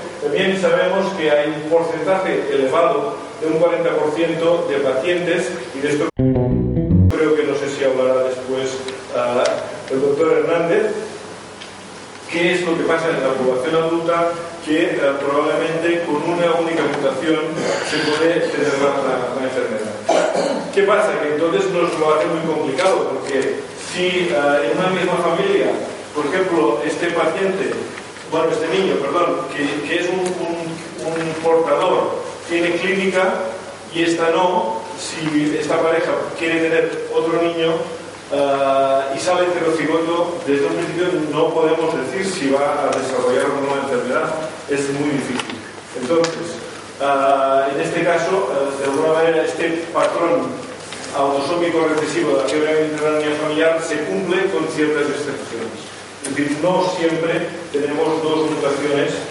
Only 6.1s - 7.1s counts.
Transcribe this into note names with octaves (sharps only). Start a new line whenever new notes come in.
C3
B2
B1
E3
F#2